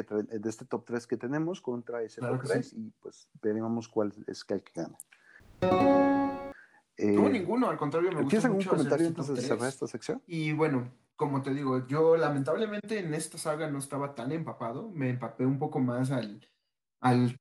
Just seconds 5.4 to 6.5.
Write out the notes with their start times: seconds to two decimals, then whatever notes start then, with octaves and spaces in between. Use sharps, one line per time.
5.62 F#3
5.71 F#4
5.80 C#4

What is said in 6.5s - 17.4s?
Eh, no, ninguno, al contrario, me gusta ¿Tienes algún comentario antes de cerrar esta sección? Y bueno, como te digo, yo lamentablemente en esta saga no estaba tan empapado, me empapé un poco más al, al